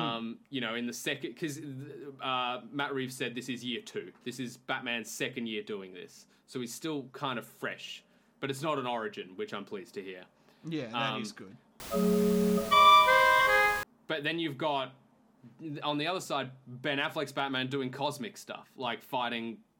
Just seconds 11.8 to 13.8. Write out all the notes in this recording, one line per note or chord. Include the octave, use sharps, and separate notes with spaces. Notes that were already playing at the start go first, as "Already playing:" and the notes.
F#3 A3 G#4
D#5 B5 C#6 D6
C5
G#4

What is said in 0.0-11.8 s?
Um, you know, in the second, because uh, Matt Reeves said this is year two. This is Batman's second year doing this, so he's still kind of fresh, but it's not an origin, which I'm pleased to hear. yeah, that is um, good.